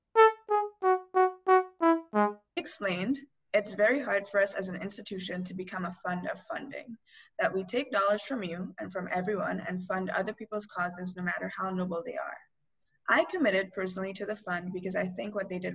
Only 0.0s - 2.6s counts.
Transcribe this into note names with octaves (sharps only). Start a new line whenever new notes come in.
A4
G#4
F#4
F#4
F#4
E4
G#3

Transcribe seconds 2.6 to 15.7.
explained it's very hard for us as an institution to become a fund of funding, that we take dollars from you and from everyone and fund other people's causes no matter how noble they are. I committed personally to the fund because I think what they did